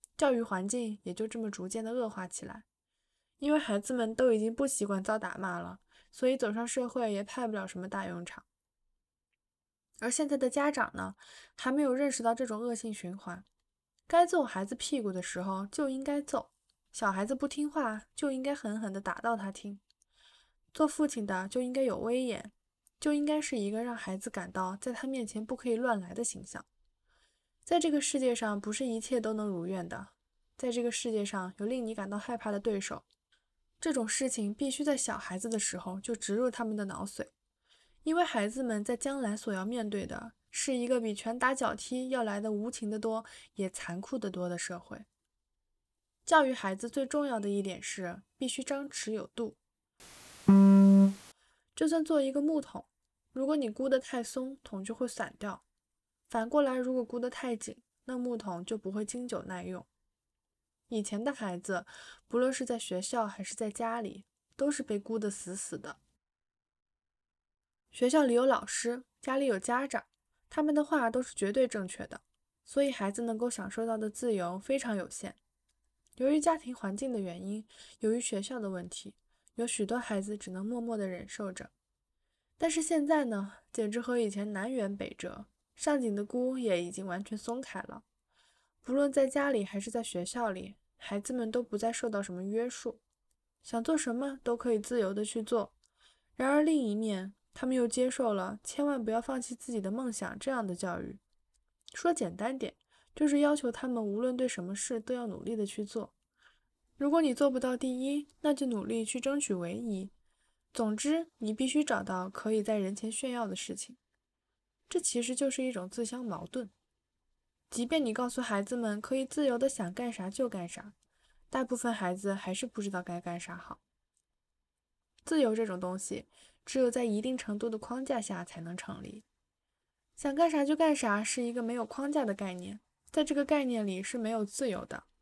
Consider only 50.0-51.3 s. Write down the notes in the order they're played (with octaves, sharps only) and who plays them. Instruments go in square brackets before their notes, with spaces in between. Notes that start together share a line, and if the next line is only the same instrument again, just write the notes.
[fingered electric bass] G3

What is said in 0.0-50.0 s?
教育环境也就这么逐渐的恶化起来。因为孩子们都已经不习惯遭打骂了，所以走上社会也派不了什么大用场。而现在的家长呢，还没有认识到这种恶性循环。该揍孩子屁股的时候就应该揍，小孩子不听话就应该狠狠地打到他听。做父亲的就应该有威严，就应该是一个让孩子感到在他面前不可以乱来的形象。在这个世界上，不是一切都能如愿的。在这个世界上有令你感到害怕的对手，这种事情必须在小孩子的时候就植入他们的脑髓，因为孩子们在将来所要面对的。是一个比拳打脚踢要来的无情的多，也残酷的多的社会。教育孩子最重要的一点是，必须张弛有度。